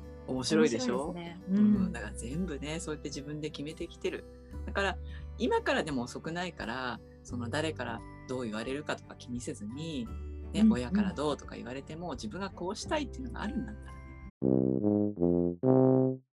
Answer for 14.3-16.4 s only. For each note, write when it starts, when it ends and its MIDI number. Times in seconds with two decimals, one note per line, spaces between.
14.42 14.77 36
14.81 15.08 44
15.17 15.48 41
15.63 16.10 48